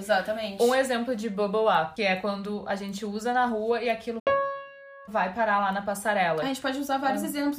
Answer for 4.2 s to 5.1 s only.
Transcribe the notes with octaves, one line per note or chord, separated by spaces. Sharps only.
C#5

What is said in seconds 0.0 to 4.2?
Exatamente. Um exemplo de bubble up, que é quando a gente usa na rua e aquilo